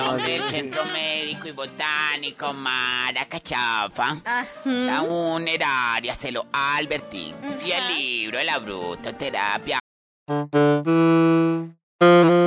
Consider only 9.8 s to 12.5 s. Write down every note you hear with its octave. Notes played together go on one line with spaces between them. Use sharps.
D3
D3
E3
F3
E3
F3